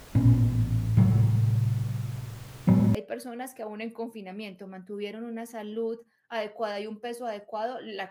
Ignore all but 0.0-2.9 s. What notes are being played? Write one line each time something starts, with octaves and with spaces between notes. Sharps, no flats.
A1 A#2 B3 C#4
A2 C3 F#3
A2 F#3 G#3 B3